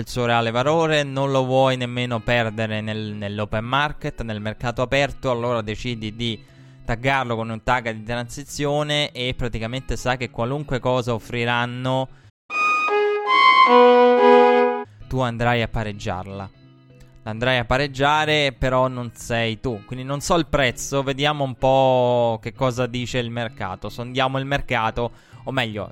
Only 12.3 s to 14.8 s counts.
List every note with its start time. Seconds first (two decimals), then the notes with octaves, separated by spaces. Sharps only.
12.51 D#6
12.90 G#4
13.27 C6 C#6
13.68 B3
14.18 B3 G#4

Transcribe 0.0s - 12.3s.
il suo reale valore, non lo vuoi nemmeno perdere nel, nell'open market, nel mercato aperto, allora decidi di taggarlo con un tag di transizione e praticamente sa che qualunque cosa offriranno